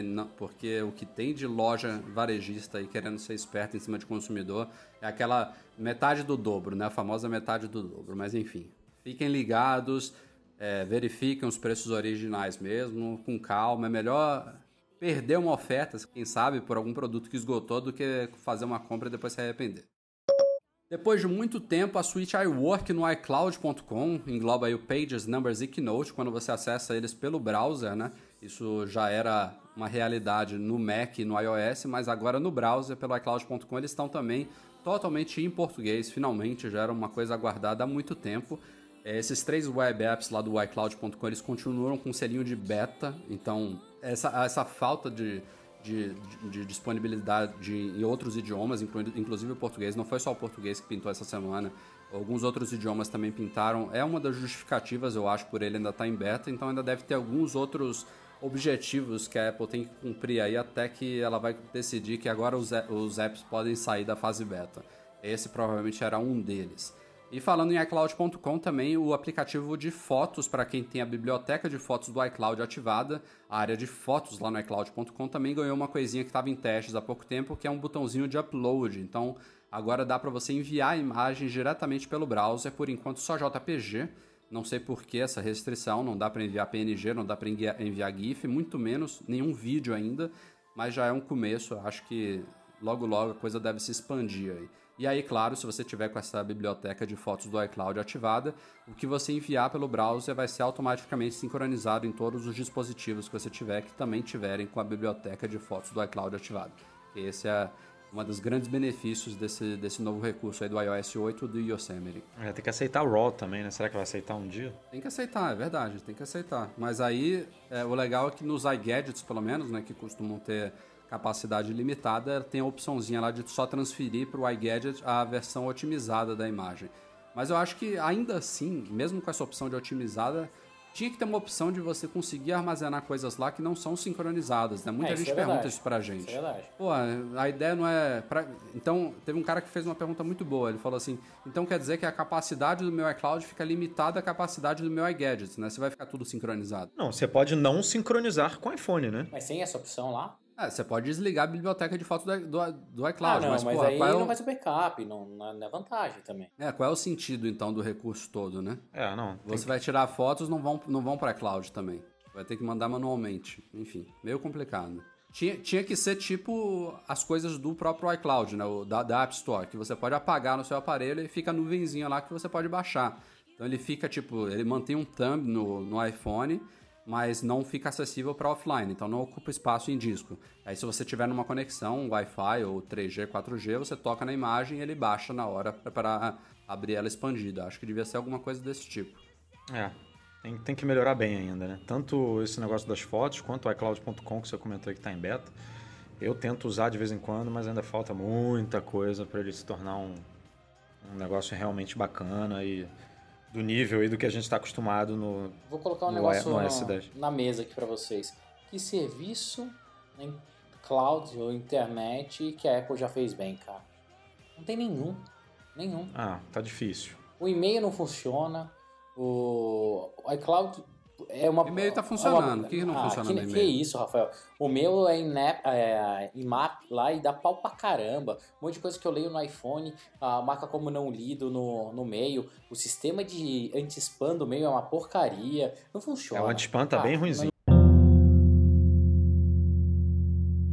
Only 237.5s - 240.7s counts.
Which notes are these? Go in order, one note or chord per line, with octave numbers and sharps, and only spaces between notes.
E2 C3 F3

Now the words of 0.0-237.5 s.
Não, porque o que tem de loja varejista aí querendo ser esperto em cima de consumidor é aquela metade do dobro, né? A famosa metade do dobro. Mas enfim, fiquem ligados, é, verifiquem os preços originais mesmo, com calma. É melhor perder uma oferta, quem sabe, por algum produto que esgotou, do que fazer uma compra e depois se arrepender. Depois de muito tempo, a suíte iWork no iCloud.com engloba o Pages, Numbers e Keynote, quando você acessa eles pelo browser, né? Isso já era uma realidade no Mac e no iOS, mas agora no browser, pelo iCloud.com, eles estão também totalmente em português, finalmente, já era uma coisa aguardada há muito tempo. É, esses três web apps lá do iCloud.com, eles continuam com um selinho de beta, então essa, essa falta de de, de, de disponibilidade de, em outros idiomas, incluindo, inclusive o português. Não foi só o português que pintou essa semana, alguns outros idiomas também pintaram. É uma das justificativas, eu acho, por ele ainda estar tá em beta, então ainda deve ter alguns outros objetivos que a Apple tem que cumprir aí até que ela vai decidir que agora os, os apps podem sair da fase beta. Esse provavelmente era um deles. E falando em iCloud.com também, o aplicativo de fotos para quem tem a biblioteca de fotos do iCloud ativada, a área de fotos lá no iCloud.com também ganhou uma coisinha que estava em testes há pouco tempo, que é um botãozinho de upload. Então, agora dá para você enviar imagens diretamente pelo browser, por enquanto só JPG. Não sei por que essa restrição, não dá para enviar PNG, não dá para enviar GIF, muito menos nenhum vídeo ainda, mas já é um começo, acho que logo logo a coisa deve se expandir aí. E aí, claro, se você tiver com essa biblioteca de fotos do iCloud ativada, o que você enviar pelo browser vai ser automaticamente sincronizado em todos os dispositivos que você tiver que também tiverem com a biblioteca de fotos do iCloud ativada. Esse é um dos grandes benefícios desse, desse novo recurso aí do iOS 8 do Yosemite. É, tem que aceitar o RAW também, né? Será que vai aceitar um dia? Tem que aceitar, é verdade, tem que aceitar. Mas aí, é, o legal é que nos iGadgets, pelo menos, né, que costumam ter capacidade limitada, tem a opçãozinha lá de só transferir para o iGadget a versão otimizada da imagem. Mas eu acho que ainda assim, mesmo com essa opção de otimizada, tinha que ter uma opção de você conseguir armazenar coisas lá que não são sincronizadas, né? Muita É, gente é pergunta isso pra gente. Isso é verdade. Pô, a ideia não é. Pra... Então, teve um cara que fez uma pergunta muito boa. Ele falou assim: então quer dizer que a capacidade do meu iCloud fica limitada à capacidade do meu iGadget, né? Você vai ficar tudo sincronizado. Não, você pode não sincronizar com o iPhone, né? Mas sem essa opção lá? É, você pode desligar a biblioteca de fotos do, do, do ah, iCloud, não, mas, mas, porra, aí qual, é não o, vai ser backup, não, não é vantagem também. é, qual é o sentido então do recurso todo, né? É, não. Você vai tirar fotos, não vão, não vão para iCloud também. Vai ter que mandar manualmente. Enfim, meio complicado. Tinha, tinha que ser tipo as coisas do próprio iCloud, né? O, da, da App Store, que você pode apagar no seu aparelho e fica a nuvenzinha lá que você pode baixar. Então ele fica tipo, ele mantém um thumb no, no iPhone, mas não fica acessível para offline, então não ocupa espaço em disco. Aí se você tiver numa conexão Wi-Fi ou 3G, 4G, você toca na imagem e ele baixa na hora para abrir ela expandida. Acho que devia ser alguma coisa desse tipo. É. Tem, tem que melhorar bem ainda, né? Tanto esse negócio das fotos quanto o iCloud.com que você comentou que está em beta. Eu tento usar de vez em quando, mas ainda falta muita coisa para ele se tornar um, um negócio realmente bacana e do nível aí do que a gente está acostumado no. Vou colocar um No negócio no na- S10. na mesa aqui pra vocês. Que serviço em cloud ou internet que a Apple já fez bem, cara? Não tem nenhum. Nenhum. Ah, tá difícil. O e-mail não funciona. O iCloud é uma. O e-mail tá é funcionando. O que que não ah, funciona que, no que e-mail? isso, Rafael? O meu é em, nap- é, em map lá e dá pau pra caramba. Um monte de coisa que eu leio no iPhone, a marca como não lido no, no meio. O sistema de anti-spam do meio é uma porcaria. Não funciona. É, o anti-spam tá bem Não- ruinzinho.